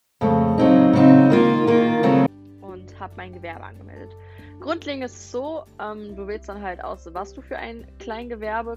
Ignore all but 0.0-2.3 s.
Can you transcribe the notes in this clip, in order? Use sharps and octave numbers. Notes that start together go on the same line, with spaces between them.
F2 C#3 A3
C#3 F#3 C4 D#4
C#3 F#3 C4 D#4
D#3 A#3 F4
D#3 A#3 F4
C#3 F#3 A3 C4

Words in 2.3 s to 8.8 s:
und habe mein Gewerbe angemeldet. Grundlegend ist es so, ähm, du wählst dann halt aus, was du für ein Kleingewerbe